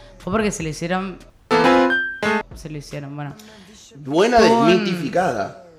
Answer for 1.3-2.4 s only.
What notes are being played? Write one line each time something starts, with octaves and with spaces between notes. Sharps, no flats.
E3 A#3 B3 A4
C4 F4 B4 G#5
G6
G#3 A3